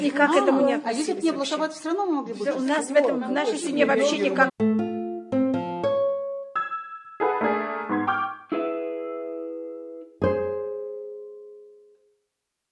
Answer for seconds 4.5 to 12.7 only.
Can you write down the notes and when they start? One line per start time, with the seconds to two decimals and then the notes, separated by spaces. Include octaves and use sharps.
4.60 A3
4.79 F4
5.32 C4
5.54 F3
5.83 C#5
6.56 E6 G#6
7.20 G#4 A4 B4 F#5
7.41 A3 A#3 D4 G#4
7.89 G#2 B3 C6 G#6
8.07 G5 C#6 D6 F6 G6
8.52 E4 G#4 B4 E5
10.22 G#4 C5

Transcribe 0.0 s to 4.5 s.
никак к этому не относились. А если бы не было шаббата, все равно мы могли бы У нас в, этом, в нашей семье вообще никак